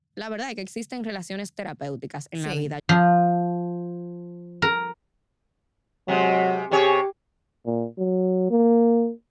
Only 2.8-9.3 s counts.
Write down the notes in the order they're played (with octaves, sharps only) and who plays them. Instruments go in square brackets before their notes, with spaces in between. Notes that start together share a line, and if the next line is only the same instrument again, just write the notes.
[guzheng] F3
A#4
[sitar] C3 G#3 [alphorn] F#3
[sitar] C3 G#4 C#5 [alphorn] G4
[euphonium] A#2
F#3
A#3